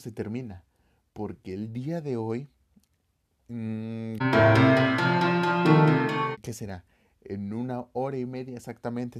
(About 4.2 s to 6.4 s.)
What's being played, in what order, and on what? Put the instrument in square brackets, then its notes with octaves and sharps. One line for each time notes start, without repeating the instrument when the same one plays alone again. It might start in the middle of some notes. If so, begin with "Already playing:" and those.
Already playing: [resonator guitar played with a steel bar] C3
[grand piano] A2 [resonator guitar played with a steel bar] A#3
[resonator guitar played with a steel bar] C3
C3
F3
F3
F3
[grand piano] D#3 [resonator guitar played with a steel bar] A3
[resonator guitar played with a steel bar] C3
A3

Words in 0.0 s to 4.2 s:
se termina. Porque el día de hoy, mmm,